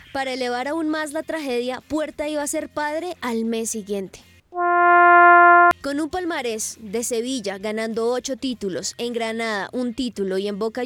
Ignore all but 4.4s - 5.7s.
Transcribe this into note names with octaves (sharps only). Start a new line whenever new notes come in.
F4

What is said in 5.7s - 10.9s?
Con un palmarés de Sevilla ganando ocho títulos, en Granada un título y en Boca